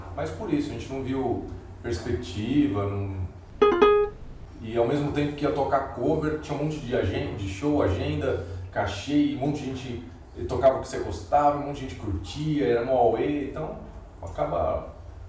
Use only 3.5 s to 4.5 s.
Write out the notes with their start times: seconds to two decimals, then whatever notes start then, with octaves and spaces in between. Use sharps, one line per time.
3.62 G#4
3.72 F4
3.82 G#4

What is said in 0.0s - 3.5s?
Mas por isso, a gente não viu perspectiva, não